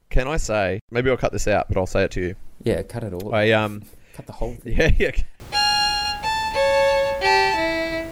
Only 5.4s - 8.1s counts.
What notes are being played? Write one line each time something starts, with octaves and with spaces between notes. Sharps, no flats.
G#5 F6
A5
C#5 A5
G4 A5
E4